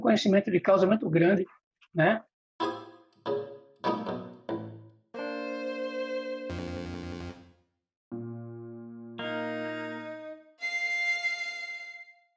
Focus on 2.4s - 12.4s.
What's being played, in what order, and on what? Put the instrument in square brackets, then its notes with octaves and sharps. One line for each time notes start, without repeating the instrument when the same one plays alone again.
[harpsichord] E4 F4 G4 C5 G#5 D#6
A#2 C#3
B2 F3 G3 A3 A#3 D#4
F#2 B2
A1
[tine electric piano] A#3 D4 [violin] C5
[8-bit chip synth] F2
[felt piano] A#2
[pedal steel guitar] A#3 [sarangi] D#4
[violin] F5 C7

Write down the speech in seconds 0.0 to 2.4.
conhecimento de causa muito grande, né?